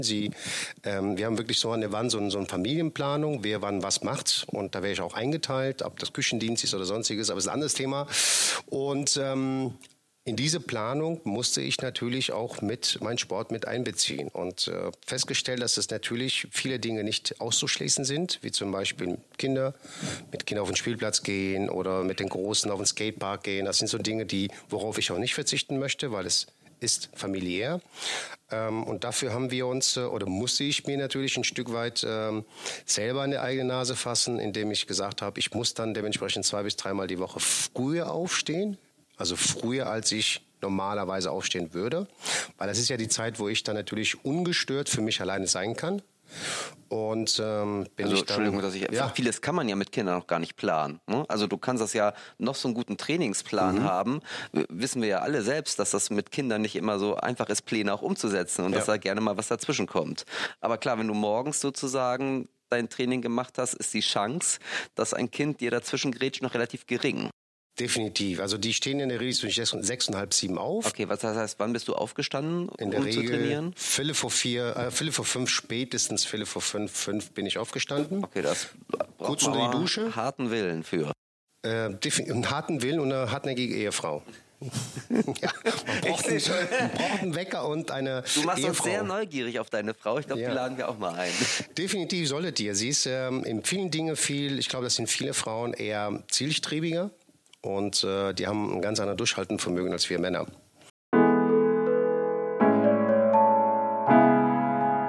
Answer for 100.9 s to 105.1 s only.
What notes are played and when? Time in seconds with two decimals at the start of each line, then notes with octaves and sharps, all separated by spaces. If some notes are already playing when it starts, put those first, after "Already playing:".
101.13 E3 G#3 B3 A4
101.49 A4
101.87 B4
102.60 A2 G#3 C#4 E4 C#5
102.84 D5
103.09 C#5
103.33 A5
104.07 C#3 G#3 B3 E4 G#5
104.81 G#5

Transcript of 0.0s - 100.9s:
Sie, ähm, wir haben wirklich so an der Wand so, ein- so eine Familienplanung, wer wann was macht. Und da wäre ich auch eingeteilt, ob das Küchendienst ist oder sonstiges. Aber es ist ein anderes Thema. Und ähm, in diese Planung musste ich natürlich auch mit meinen Sport mit einbeziehen und äh, festgestellt, dass es natürlich viele Dinge nicht auszuschließen sind, wie zum Beispiel Kinder mit Kindern auf den Spielplatz gehen oder mit den Großen auf den Skatepark gehen. Das sind so Dinge, die worauf ich auch nicht verzichten möchte, weil es ist familiär. Ähm, und dafür haben wir uns, äh, oder musste ich mir natürlich ein Stück weit ähm, selber in die eigene Nase fassen, indem ich gesagt habe, ich muss dann dementsprechend zwei bis dreimal die Woche früher aufstehen. Also früher, als ich normalerweise aufstehen würde. Weil das ist ja die Zeit, wo ich dann natürlich ungestört für mich alleine sein kann. Und ähm, bin Also, ich dann, Entschuldigung, dass ich ja, vieles kann man ja mit Kindern noch gar nicht planen. Ne? Also du kannst das ja noch so einen guten Trainingsplan Mhm. haben. W- Wissen wir ja alle selbst, dass das mit Kindern nicht immer so einfach ist, Pläne auch umzusetzen und Ja. dass da gerne mal was dazwischen kommt. Aber klar, wenn du morgens sozusagen dein Training gemacht hast, ist die Chance, dass ein Kind dir dazwischen grätscht, noch relativ gering. Definitiv. Also die stehen in der Regel zwischen sechs und halb sieben auf. Okay, was das heißt, wann bist du aufgestanden, In der um zu Regel trainieren? Viertel vor vier, äh, Viertel vor fünf, spätestens Viertel vor fünf, fünf bin ich aufgestanden. Okay, das braucht Kurz unter die Dusche. harten Willen für. Äh, einen harten Willen und eine hartnäckige Ehefrau. ja, man braucht, einen, man braucht einen Wecker und eine Du machst uns Ehefrau. sehr neugierig auf deine Frau. Ich glaube, Ja. die laden wir auch mal ein. Definitiv solltet ihr. Sie ist ähm, in vielen Dingen viel, ich glaube, das sind viele Frauen eher zielstrebiger und äh, die haben ein ganz anderes Durchhaltenvermögen als wir Männer.